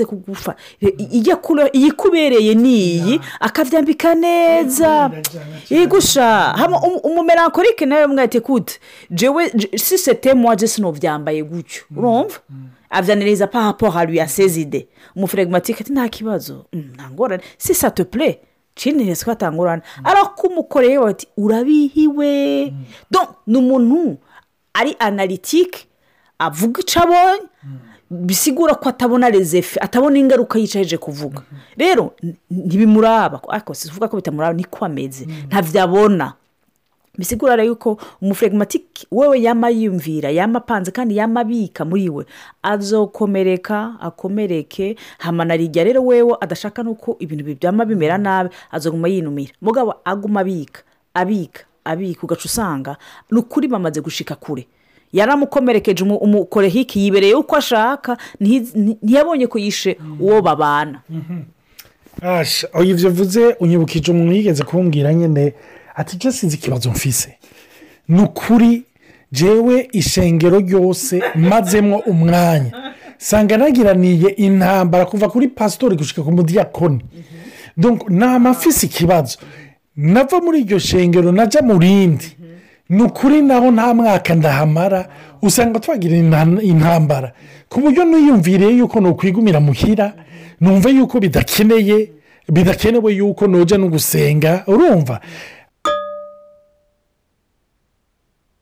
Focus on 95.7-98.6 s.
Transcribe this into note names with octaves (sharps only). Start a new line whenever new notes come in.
D5 D#6